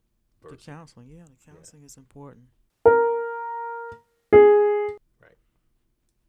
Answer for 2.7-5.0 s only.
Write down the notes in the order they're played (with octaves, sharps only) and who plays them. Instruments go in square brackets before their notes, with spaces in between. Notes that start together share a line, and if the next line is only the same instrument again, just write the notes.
[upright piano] A#4
G#4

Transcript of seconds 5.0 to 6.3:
Right.